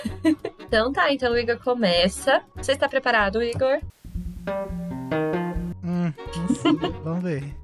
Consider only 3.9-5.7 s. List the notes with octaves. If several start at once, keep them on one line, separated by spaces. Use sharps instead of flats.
F3
F3
F3
F3
G3
F3
C3
D#3
F3
F3